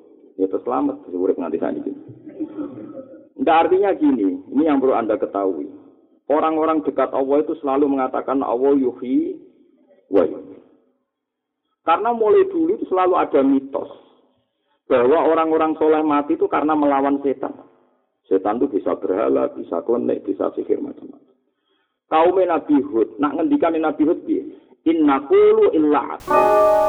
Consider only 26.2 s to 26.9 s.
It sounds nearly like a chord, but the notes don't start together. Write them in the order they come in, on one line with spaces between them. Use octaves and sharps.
F#4 D4 D#5 G#4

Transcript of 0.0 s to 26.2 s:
Ya terus selamat, terus urip nganti saat ini. Enggak artinya gini, ini yang perlu Anda ketahui. Orang-orang dekat Allah itu selalu mengatakan Allah yuhi wa yuhi. Karena mulai dulu itu selalu ada mitos bahwa orang-orang soleh mati itu karena melawan setan. Setan itu bisa berhala, bisa klenik, bisa sihir macam-macam. kaum Nabi Hud, nak ngendikan Nabi Hud piye? Inna qulu illa